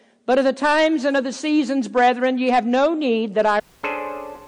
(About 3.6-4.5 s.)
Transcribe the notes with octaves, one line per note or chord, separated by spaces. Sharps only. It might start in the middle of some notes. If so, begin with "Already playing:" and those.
C#4 D4 G#4 A4 C5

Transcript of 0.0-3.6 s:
But of the times and of the seasons, brethren, ye have no need that I